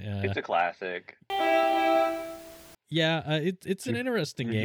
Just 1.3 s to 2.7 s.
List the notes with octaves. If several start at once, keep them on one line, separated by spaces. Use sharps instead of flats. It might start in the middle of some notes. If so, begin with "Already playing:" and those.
Already playing: G4
E4
E4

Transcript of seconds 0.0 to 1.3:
Uh, It's a classic.